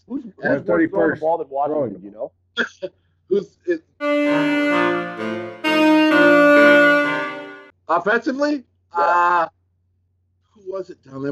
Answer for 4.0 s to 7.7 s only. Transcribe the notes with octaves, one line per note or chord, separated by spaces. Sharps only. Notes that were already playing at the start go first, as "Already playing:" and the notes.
Already playing: D4
C3 D#3
A#2 F3
A2 F3
A2 F3 D#4
A#2 F3 D4
A2 F3
C3 D#3